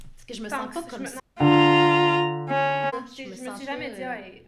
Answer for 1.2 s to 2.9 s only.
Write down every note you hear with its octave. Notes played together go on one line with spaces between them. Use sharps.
D3 F4 A#5
C#4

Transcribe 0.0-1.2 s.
Parce que je me Tant sens pas je comme me- ça.